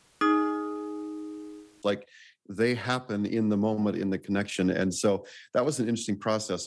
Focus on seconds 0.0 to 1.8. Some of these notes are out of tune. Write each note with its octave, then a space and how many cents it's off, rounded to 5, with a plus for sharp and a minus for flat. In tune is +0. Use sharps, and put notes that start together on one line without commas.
D#4 +0 G#4 +0 D#6 +0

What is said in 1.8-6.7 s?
Like they happen in the moment in the connection and so that was an interesting process